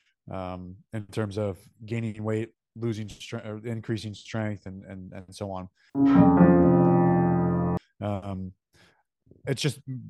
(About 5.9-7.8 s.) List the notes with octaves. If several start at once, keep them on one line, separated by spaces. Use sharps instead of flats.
C#3
F2
F3
F1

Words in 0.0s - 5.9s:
um, in terms of gaining weight, losing strength, increasing strength, and and and so on.